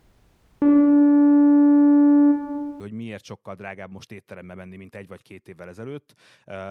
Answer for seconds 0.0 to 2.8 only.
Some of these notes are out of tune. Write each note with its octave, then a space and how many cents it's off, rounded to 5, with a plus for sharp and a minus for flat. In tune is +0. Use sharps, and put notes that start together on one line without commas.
D4 -25